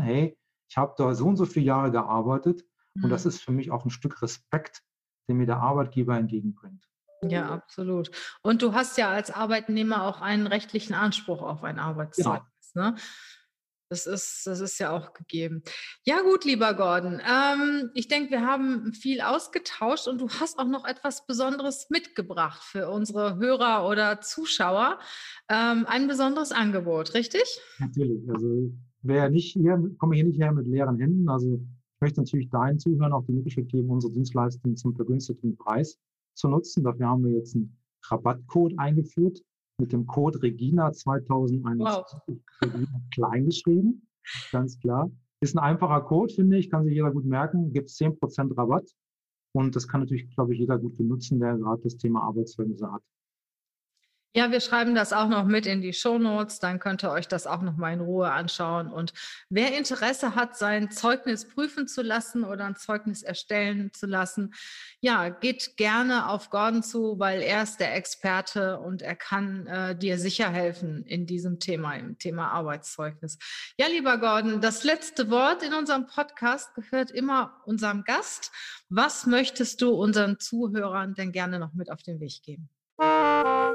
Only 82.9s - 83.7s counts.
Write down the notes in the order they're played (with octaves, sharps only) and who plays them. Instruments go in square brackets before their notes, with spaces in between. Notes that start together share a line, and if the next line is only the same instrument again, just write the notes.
[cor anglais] D#4 [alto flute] A#4
[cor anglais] D4
C4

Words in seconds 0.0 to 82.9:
Hey, ich habe da so und so viele Jahre gearbeitet. Und das mhm. ist für mich auch ein Stück Respekt, den mir der Arbeitgeber entgegenbringt. Ja, absolut. Und du hast ja als Arbeitnehmer auch einen rechtlichen Anspruch auf ein Arbeitszeugnis. Genau. Ne? Das ist, das ist ja auch gegeben. Ja, gut, lieber Gordon. Ähm, ich denke, wir haben viel ausgetauscht und du hast auch noch etwas Besonderes mitgebracht für unsere Hörer oder Zuschauer. Ähm, ein besonderes Angebot, richtig? Natürlich. Also wer nicht hier, komme hier nicht her mit leeren Händen. Also ich möchte natürlich deinen Zuhörern auch die Möglichkeit geben, unsere Dienstleistung zum vergünstigten Preis zu nutzen. Dafür haben wir jetzt einen Rabattcode eingeführt mit dem Code Regina 2021 wow. klein geschrieben, ganz klar. Ist ein einfacher Code, finde ich, kann sich jeder gut merken, gibt 10% Rabatt. Und das kann natürlich, glaube ich, jeder gut benutzen, der gerade das Thema Arbeitszeugnisse hat. Ja, wir schreiben das auch noch mit in die Show Notes. Dann könnt ihr euch das auch noch mal in Ruhe anschauen. Und wer Interesse hat, sein Zeugnis prüfen zu lassen oder ein Zeugnis erstellen zu lassen, ja, geht gerne auf Gordon zu, weil er ist der Experte und er kann äh, dir sicher helfen in diesem Thema, im Thema Arbeitszeugnis. Ja, lieber Gordon, das letzte Wort in unserem Podcast gehört immer unserem Gast. Was möchtest du unseren Zuhörern denn gerne noch mit auf den Weg geben?